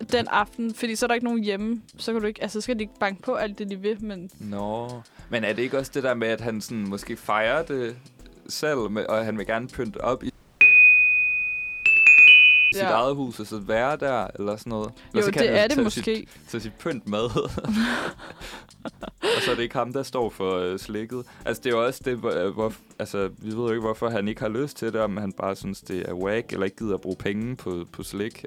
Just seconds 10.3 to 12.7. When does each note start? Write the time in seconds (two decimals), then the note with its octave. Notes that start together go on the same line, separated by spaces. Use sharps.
10.61 D#7
11.86 E7
11.97 E7
12.07 D#7
12.18 D#7
12.28 F#7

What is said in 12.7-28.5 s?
sit eget hus, og så være der, eller sådan noget? Eller Jo, så kan det han er det måske. Sit, tage sit pynt med. og så er det ikke ham, der står for øh, slikket. Altså, det er jo også det, hvor, øh, hvor, altså, vi ved jo ikke, hvorfor han ikke har lyst til det, om han bare synes, det er whack, eller ikke gider at bruge penge på, på slik.